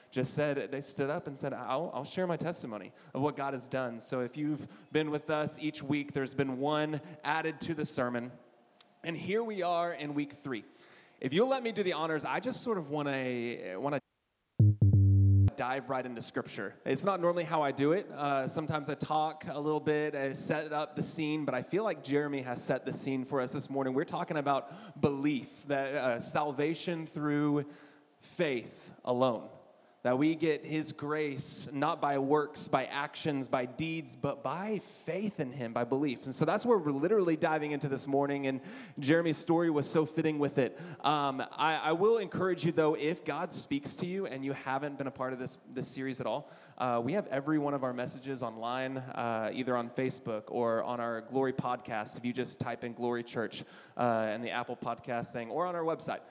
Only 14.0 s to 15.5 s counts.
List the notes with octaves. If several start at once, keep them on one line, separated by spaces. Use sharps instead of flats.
G#2
G2
G2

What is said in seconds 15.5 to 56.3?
dive right into Scripture. It's not normally how I do it. Uh, sometimes I talk a little bit, I set up the scene, but I feel like Jeremy has set the scene for us this morning. We're talking about belief, that uh, salvation through faith alone that we get his grace not by works, by actions, by deeds, but by faith in him, by belief. And so that's where we're literally diving into this morning. And Jeremy's story was so fitting with it. Um, I, I, will encourage you, though, if God speaks to you and you haven't been a part of this, this series at all, uh, we have every one of our messages online, uh, either on Facebook or on our Glory podcast. If you just type in Glory Church uh, and the Apple podcast thing, or on our website.